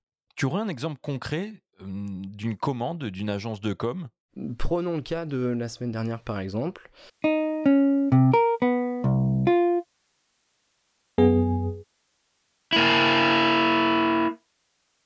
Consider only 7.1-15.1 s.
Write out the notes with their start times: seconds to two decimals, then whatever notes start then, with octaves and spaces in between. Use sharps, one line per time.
7.24 D#4
7.66 C#4
8.12 C3
8.34 A#4
8.62 B3
9.04 C2
9.47 F4
11.18 F#2 B3 G#4
12.73 A#3 E4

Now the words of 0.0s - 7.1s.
Tu aurais un exemple concret d'une commande d'une agence de com? Prenons le cas de la semaine dernière par exemple.